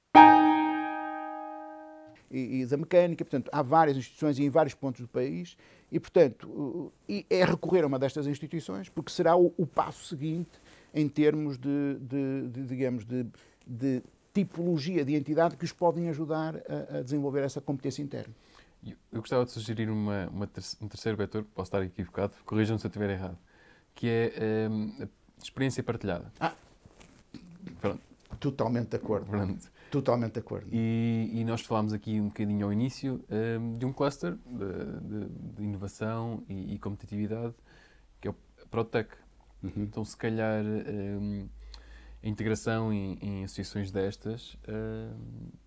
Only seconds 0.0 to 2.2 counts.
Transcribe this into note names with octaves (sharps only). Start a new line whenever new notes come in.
D#4 G5 G#5 A#5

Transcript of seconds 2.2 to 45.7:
e, e da mecânica. Portanto, há várias instituições em vários pontos do país e, portanto, é recorrer a uma destas instituições porque será o, o passo seguinte em termos de, de, de digamos, de, de tipologia de entidade que os podem ajudar a, a desenvolver essa competência interna. Eu gostava de sugerir uma, uma um terceiro vetor, posso estar equivocado, corrijam-me se eu estiver errado, que é um, a experiência partilhada. Ah, Pronto. Totalmente de acordo. Pronto. Totalmente de acordo. E, e, nós falámos aqui um bocadinho ao início um, de um cluster de, de, de inovação e, e, competitividade, que é o Protec. Uhum. Então, se calhar, um, a integração em, em associações destas um,